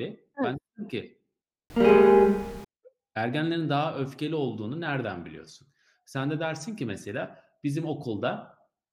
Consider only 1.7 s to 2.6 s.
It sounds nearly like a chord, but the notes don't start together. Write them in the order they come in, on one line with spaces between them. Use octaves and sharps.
A#3 G3 G#4 G#3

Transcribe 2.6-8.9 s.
ergenlerin daha öfkeli olduğunu nereden biliyorsun? Sen de dersin ki mesela bizim okulda